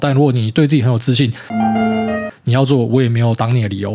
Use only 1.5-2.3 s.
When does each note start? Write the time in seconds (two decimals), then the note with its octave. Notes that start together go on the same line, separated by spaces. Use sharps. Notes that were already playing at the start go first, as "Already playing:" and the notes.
Already playing: A2 F5
1.60 G5
1.75 A3 F5
1.92 F5
2.08 D#5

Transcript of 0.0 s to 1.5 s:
但如果你对自己很有自信，